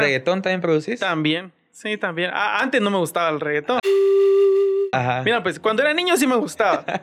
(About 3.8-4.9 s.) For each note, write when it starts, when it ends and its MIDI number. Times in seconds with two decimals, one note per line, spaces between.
3.84 4.83 67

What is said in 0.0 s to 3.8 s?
¿Reggaetón también producís? También. Sí, también. Ah, antes no me gustaba el reggaetón.